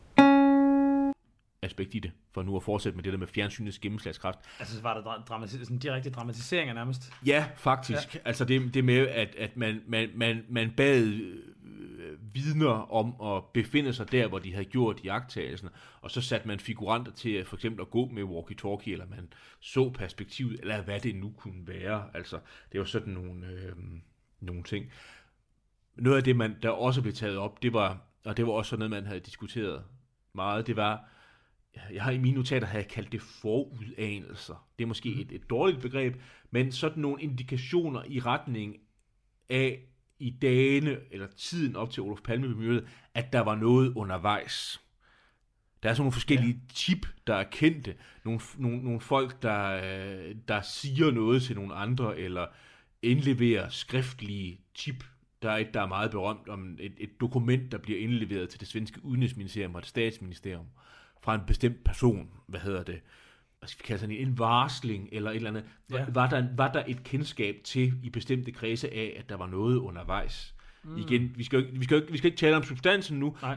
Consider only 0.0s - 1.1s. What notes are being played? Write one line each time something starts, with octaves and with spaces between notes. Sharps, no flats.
C#4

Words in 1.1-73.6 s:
aspekt i det, for nu at fortsætte med det der med fjernsynets gennemslagskraft. Altså var der dramatis- sådan direkte dramatiseringer nærmest? Ja, faktisk. Ja. Altså det, det med, at, at man, man, man, man bad øh, vidner om at befinde sig der, hvor de havde gjort jagttagelsen, og så satte man figuranter til for eksempel at gå med walkie-talkie, eller man så perspektivet, eller hvad det nu kunne være. Altså, det var sådan nogle, øh, nogle ting. Noget af det, man, der også blev taget op, det var, og det var også noget, man havde diskuteret meget, det var, jeg har i mine notater har jeg kaldt det forudanelser. Det er måske mm. et, et dårligt begreb, men sådan nogle indikationer i retning af i dagene eller tiden op til Olof Palme mødet, at der var noget undervejs. Der er sådan nogle forskellige ja. tip, der er kendte. Nogle, nogle, nogle folk, der, der siger noget til nogle andre, eller indleverer skriftlige tip. Der er et, der er meget berømt om et, et dokument, der bliver indleveret til det svenske udenrigsministerium og det statsministerium fra en bestemt person, hvad hedder det, skal vi kalde sådan en varsling eller et eller andet. Ja. Var, der, var der et kendskab til i bestemte kredse af, at der var noget undervejs? Mm. Igen, vi skal, vi, skal, vi skal ikke tale om substansen nu, Nej.